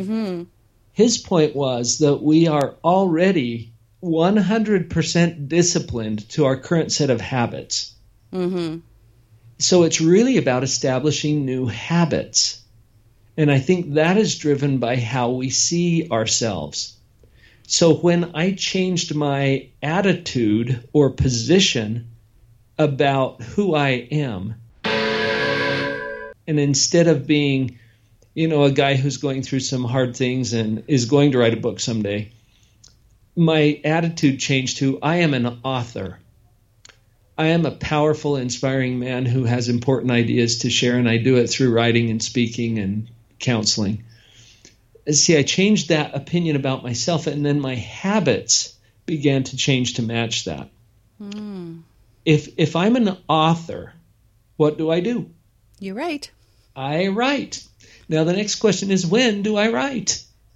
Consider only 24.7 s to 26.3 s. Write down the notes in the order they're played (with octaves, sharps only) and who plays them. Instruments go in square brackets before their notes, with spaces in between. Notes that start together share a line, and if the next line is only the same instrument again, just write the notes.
[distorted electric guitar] C#3 F3 [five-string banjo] A3 [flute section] B4 C#5 G6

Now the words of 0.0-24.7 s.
Mm-hmm. His point was that we are already 100% disciplined to our current set of habits. Mm-hmm. So it's really about establishing new habits. And I think that is driven by how we see ourselves. So when I changed my attitude or position about who I am.